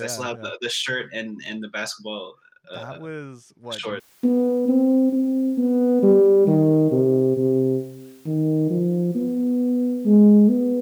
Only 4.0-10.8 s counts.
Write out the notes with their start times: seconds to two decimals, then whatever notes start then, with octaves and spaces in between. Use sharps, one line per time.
4.24 B3
4.68 C4
5.12 C4
5.57 B3
6.02 G3
6.47 D#3
6.91 C3
7.36 C3
8.26 D#3
8.70 F3
9.15 B3
10.05 G#3
10.49 B3